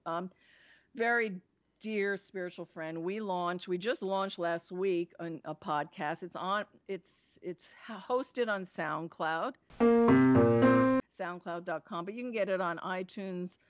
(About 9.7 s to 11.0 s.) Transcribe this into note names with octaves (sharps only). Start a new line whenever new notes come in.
A#3
C3
A#2
C4